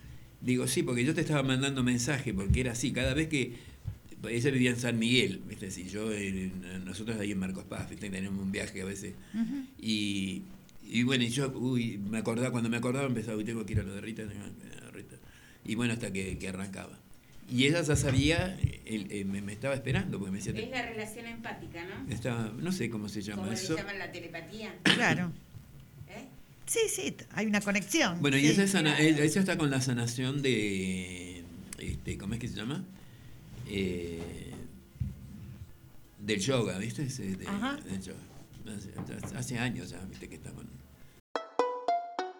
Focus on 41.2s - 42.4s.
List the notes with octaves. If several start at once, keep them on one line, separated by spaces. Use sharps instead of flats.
E5
B4
F5
F#4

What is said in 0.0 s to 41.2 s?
Digo, sí, porque yo te estaba mandando mensaje, porque era así, cada vez que ella vivía en San Miguel, ¿viste? Si yo, en- nosotros ahí en Marcos Paz, ¿viste? Tenemos un viaje a veces. Y, y bueno, y yo, uy, me acordaba, cuando me acordaba empezaba, uy, tengo que ir a lo de Rita, tengo que ir a lo de Rita. Y bueno, hasta que, que arrancaba. Y ella ya sabía, él, eh, me, me estaba esperando, porque me decía, Es la relación empática, ¿no? estaba, no sé cómo se llama eso. llaman la telepatía. Claro. ¿Eh? Sí, sí, hay una conexión. Bueno, y sí. ella, es sana- ella ella está con la sanación de, este, ¿cómo es que se llama? Eh, del yoga, ¿viste? Ese de- Ajá. del yoga. Hace, hace años ya, ¿viste? Que está con,